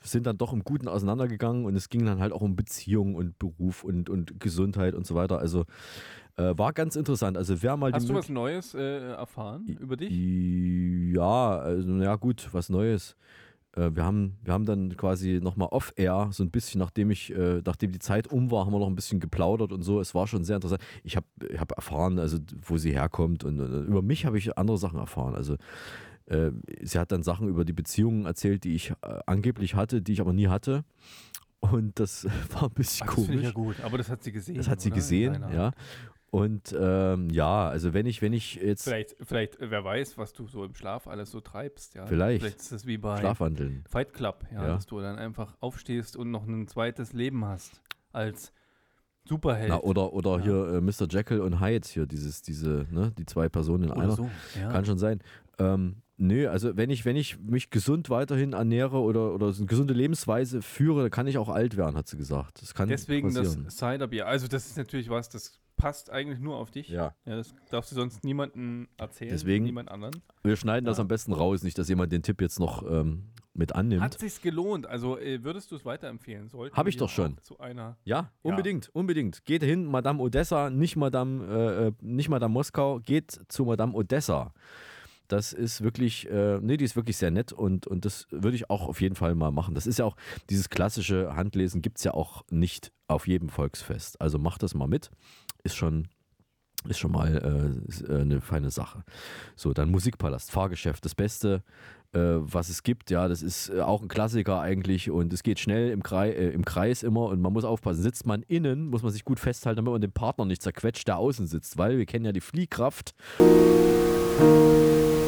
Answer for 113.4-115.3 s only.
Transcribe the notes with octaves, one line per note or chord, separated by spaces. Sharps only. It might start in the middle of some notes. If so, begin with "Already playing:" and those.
Already playing: F3 A#3 D#4 F#4
D#3 A#3 D#4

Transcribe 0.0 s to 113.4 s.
sind dann doch im Guten auseinandergegangen und es ging dann halt auch um Beziehung und Beruf und, und Gesundheit und so weiter. Also äh, war ganz interessant. Also wer mal Hast du was Neues äh, erfahren über dich? Ja, also ja gut, was Neues. Äh, wir, haben, wir haben dann quasi nochmal off-air, so ein bisschen, nachdem ich, äh, nachdem die Zeit um war, haben wir noch ein bisschen geplaudert und so. Es war schon sehr interessant. Ich habe ich hab erfahren, also wo sie herkommt und, und über mich habe ich andere Sachen erfahren. Also äh, sie hat dann Sachen über die Beziehungen erzählt, die ich äh, angeblich hatte, die ich aber nie hatte. Und das war ein bisschen Ach, das finde ich komisch. ja gut, aber das hat sie gesehen. Das hat sie oder? Gesehen, ja. Und ähm, ja, also wenn ich, wenn ich jetzt Vielleicht, vielleicht, wer weiß, was du so im Schlaf alles so treibst, ja. Vielleicht. Vielleicht ist das wie bei Schlafwandeln. Fight Club, ja, Ja. dass du dann einfach aufstehst und noch ein zweites Leben hast als Superheld. Na, oder oder Ja. hier äh, Mr. Jekyll und Hyde, hier dieses, diese, ne, die zwei Personen in Oder einer. so, ja. Kann schon sein. Ähm, nö, also wenn ich, wenn ich mich gesund weiterhin ernähre oder, oder so eine gesunde Lebensweise führe, dann kann ich auch alt werden, hat sie gesagt. Das kann Deswegen passieren. das Ciderbier. Also das ist natürlich was, das passt eigentlich nur auf dich. Ja. ja das darfst du sonst niemandem erzählen. Deswegen- Niemand anderen. Wir schneiden das Ja. am besten raus, nicht, dass jemand den Tipp jetzt noch ähm, mit Hat annimmt. sich's gelohnt? Also äh, würdest du es weiterempfehlen? Sollten Hab ich doch schon. Zu einer. Ja, unbedingt, unbedingt. Geht hin, Madame Odessa, nicht Madame, äh, äh, nicht Madame Moskau, geht zu Madame Odessa. Das ist wirklich, äh, nee, die ist wirklich sehr nett und, und das würde ich auch auf jeden Fall mal machen. Das ist ja auch, dieses klassische Handlesen gibt es ja auch nicht auf jedem Volksfest. Also macht das mal mit. Ist schon, ist schon mal äh, äh, eine feine Sache. So, dann Musikpalast, Fahrgeschäft, das Beste, äh, was es gibt. Ja, das ist äh, auch ein Klassiker eigentlich und es geht schnell im, Krei äh, im Kreis immer und man muss aufpassen. Sitzt man innen, muss man sich gut festhalten, damit man den Partner nicht zerquetscht, der außen sitzt, weil wir kennen ja die Fliehkraft